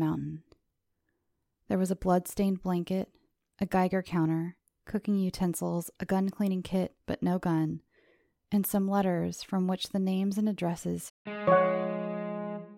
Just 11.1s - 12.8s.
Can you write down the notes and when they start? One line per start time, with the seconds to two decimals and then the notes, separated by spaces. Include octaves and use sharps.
11.27 G#3
11.47 F3 C#5 F#5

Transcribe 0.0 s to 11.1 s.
mountain. There was a blood-stained blanket, a Geiger counter, cooking utensils, a gun cleaning kit, but no gun, and some letters from which the names and addresses